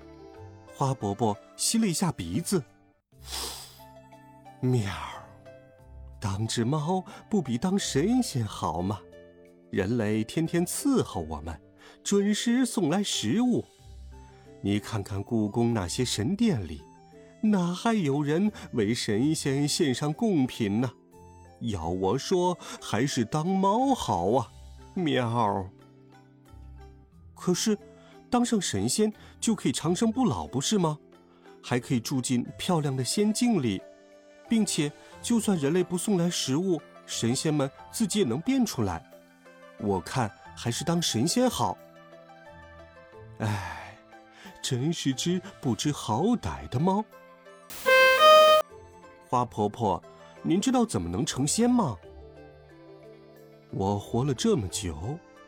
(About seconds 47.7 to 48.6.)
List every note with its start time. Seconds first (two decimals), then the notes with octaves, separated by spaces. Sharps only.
47.87 C5
48.19 D#5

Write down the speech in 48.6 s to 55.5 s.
花婆婆，您知道怎么能成仙吗？我活了这么久，